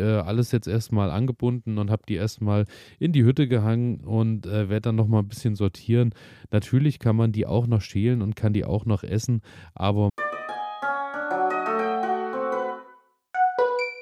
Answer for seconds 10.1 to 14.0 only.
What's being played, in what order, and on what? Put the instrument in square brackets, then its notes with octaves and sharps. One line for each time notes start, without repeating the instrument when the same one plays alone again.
[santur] D5
D#5
G#5
C#4
D4
F#3
D#5
A3
G5
F#4
C4
B4
[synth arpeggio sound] F#5
B4
D7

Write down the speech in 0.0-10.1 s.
alles jetzt erstmal angebunden und habe die erstmal in die Hütte gehangen und äh, werde dann nochmal ein bisschen sortieren. Natürlich kann man die auch noch schälen und kann die auch noch essen, aber